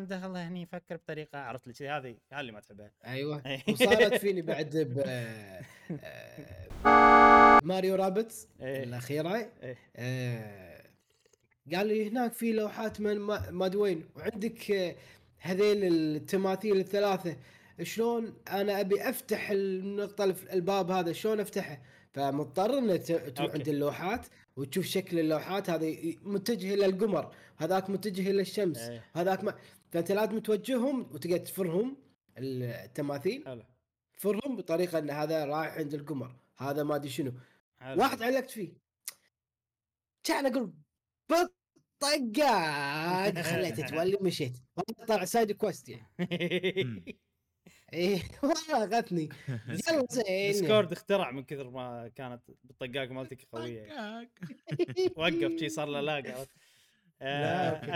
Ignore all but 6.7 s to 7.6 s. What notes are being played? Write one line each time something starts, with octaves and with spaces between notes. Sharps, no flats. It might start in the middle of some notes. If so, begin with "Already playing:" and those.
A#3 D4 G#4 F#5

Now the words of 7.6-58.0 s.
ماريو رابتس إيه. الأخيرة إيه. آه، قال لي هناك في لوحات من ما ما أدري وين وعندك آه، هذيل التماثيل الثلاثة شلون أنا أبي أفتح النقطة الباب هذا شلون أفتحه فمضطر انك تروح. عند اللوحات وتشوف شكل اللوحات. هذا ي- متجه إلى القمر هذاك متجه إلى الشمس إيه. هذاك ما فأنت لازم توجههم وتقعد تفرهم التماثيل حلو. تفرهم بطريقة إن هذا رايح عند القمر هذا ما أدري شنو. حلو. واحد علقت فيه. كان أقول بالطقاق خليته تولي ومشيت طلع side quest يعني. إيه والله اغثني يلا زين Discord اخترع من كثر ما كانت بالطقاق مالتك قوية. وقف شي صار له lag آه،.